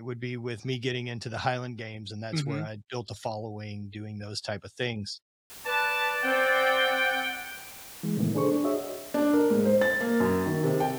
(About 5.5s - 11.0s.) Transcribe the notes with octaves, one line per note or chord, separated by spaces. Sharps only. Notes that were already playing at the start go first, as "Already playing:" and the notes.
B4 D5 A5
C4 F#5 G5
E3 G#3
A2 C3 D#3 E3 B3
D4 G#4 A4 C5 C#6
D4
F#4 G#4 C#5 D#5 E5
D4
A#4
G#2
C5
A6
A#3
F#2
D#3
C3
G5